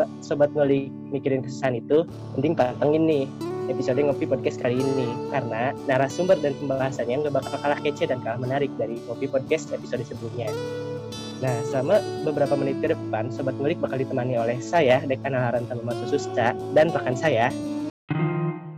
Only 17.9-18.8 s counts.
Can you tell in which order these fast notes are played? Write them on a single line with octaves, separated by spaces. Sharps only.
D3 D#3 F3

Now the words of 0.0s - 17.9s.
Sobat Ngulik mikirin kesusahan itu, mending pantengin nih episode Ngopi Podcast kali ini karena narasumber dan pembahasannya nggak bakal kalah kece dan kalah menarik dari Ngopi Podcast episode sebelumnya. Nah, selama beberapa menit ke depan, Sobat Ngulik bakal ditemani oleh saya, Dekan Haran Tanuma Sususta, dan rekan saya,